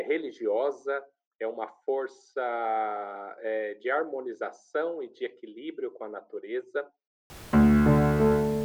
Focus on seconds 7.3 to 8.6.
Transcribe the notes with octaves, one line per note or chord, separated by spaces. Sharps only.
D2
D3
A3